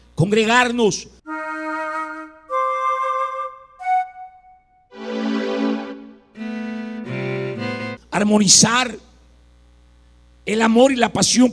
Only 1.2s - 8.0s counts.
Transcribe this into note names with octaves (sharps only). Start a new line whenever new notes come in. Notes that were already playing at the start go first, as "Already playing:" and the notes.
D#4 F6
C5 D6
F#5
A3 C#4 G4 B4
A3 B3
C3 G3 F4
A2 B3 C5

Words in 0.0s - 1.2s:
congregarnos,